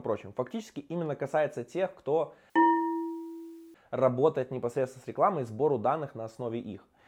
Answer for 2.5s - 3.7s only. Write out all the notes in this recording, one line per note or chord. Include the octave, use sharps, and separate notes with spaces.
E4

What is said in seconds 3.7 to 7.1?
работает непосредственно с рекламой и сбору данных на основе их.